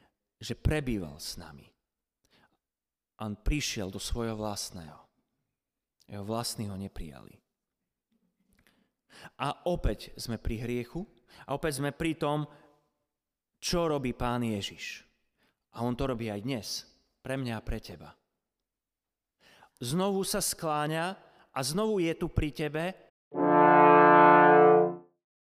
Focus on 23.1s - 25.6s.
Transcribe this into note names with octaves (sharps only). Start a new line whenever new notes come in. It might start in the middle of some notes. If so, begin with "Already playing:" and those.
F2 D3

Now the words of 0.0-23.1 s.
že prebýval s nami. On prišiel do svojho vlastného. Jeho vlastní ho neprijali. A opäť sme pri hriechu a opäť sme pri tom, čo robí Pán Ježiš. A on to robí aj dnes, pre mňa a pre teba znovu sa skláňa a znovu je tu pri tebe